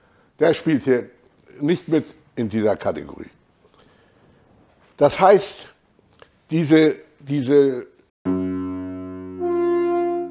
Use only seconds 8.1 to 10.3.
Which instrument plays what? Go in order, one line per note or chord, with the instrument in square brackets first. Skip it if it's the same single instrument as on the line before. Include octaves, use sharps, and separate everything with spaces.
[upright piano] F#2
[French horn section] F4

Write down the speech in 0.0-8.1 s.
Der spielt hier nicht mit in dieser Kategorie. Das heißt, diese, diese